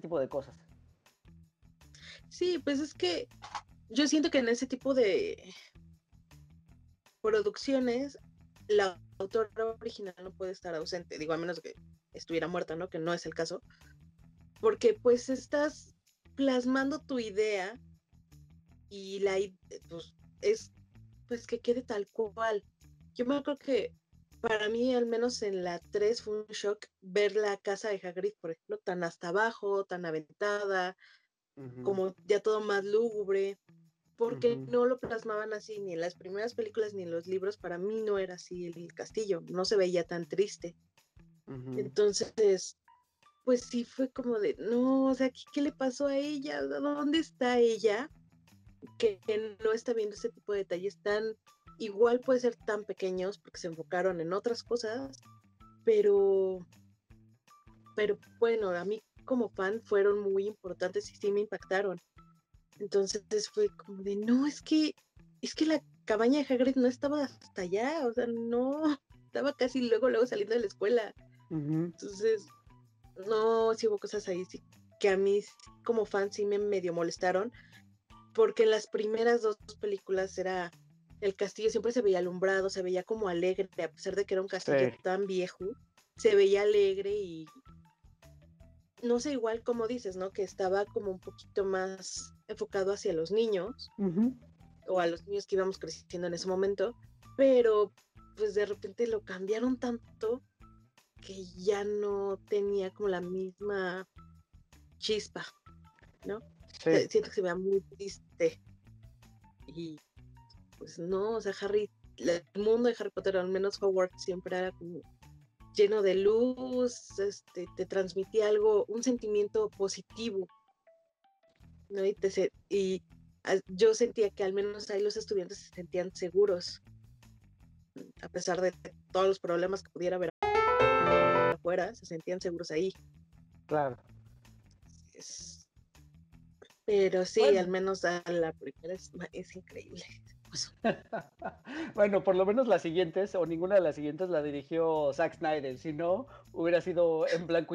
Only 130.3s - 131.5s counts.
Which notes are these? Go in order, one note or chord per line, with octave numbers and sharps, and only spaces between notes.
G#4
A4
B4
C3 A4 C5
F3
D5
A4 C5
C3
B4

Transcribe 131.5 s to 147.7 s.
afuera, se sentían seguros ahí. Claro. Pero sí, al menos la primera es increíble. bueno, por lo menos las siguientes, o ninguna de las siguientes la dirigió Zack Snyder. Si no, hubiera sido en blanco